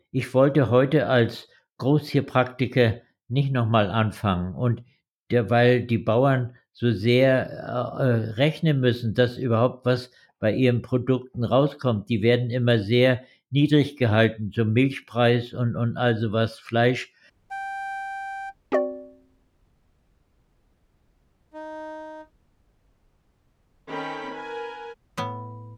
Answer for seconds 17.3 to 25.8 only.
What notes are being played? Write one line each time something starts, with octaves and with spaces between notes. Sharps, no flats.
G5
C4 F#4 D5
D#4
D#3 C4 C#4 A4 G5 B5
A#4 B4 G#5
A2 B3